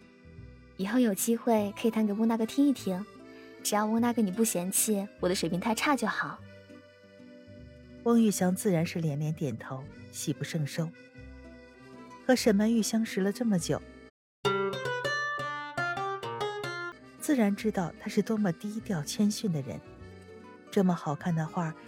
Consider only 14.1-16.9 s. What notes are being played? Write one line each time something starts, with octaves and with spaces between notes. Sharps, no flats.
G3
C5
B4
D5
D4
F4
G4
A#2
G#4
F4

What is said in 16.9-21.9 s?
自然知道他是多么低调谦逊的人，这么好看的画，